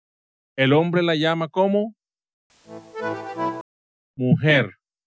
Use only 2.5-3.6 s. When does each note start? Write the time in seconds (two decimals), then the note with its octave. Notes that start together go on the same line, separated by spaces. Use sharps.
2.66 A2 E3 A3
2.94 A4
3.00 A2 E3 A3 B4
3.12 G4
3.24 G4
3.35 B2 F#3 A3 E4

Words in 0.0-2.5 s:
el hombre la llama como